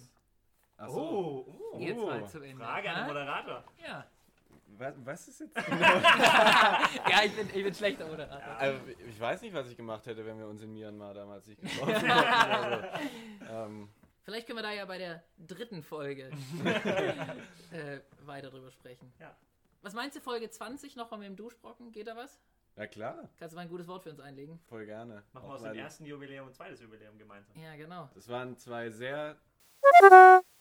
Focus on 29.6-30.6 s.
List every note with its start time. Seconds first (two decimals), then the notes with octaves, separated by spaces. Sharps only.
29.84 C#5
29.93 F5
30.01 G4
30.10 F#4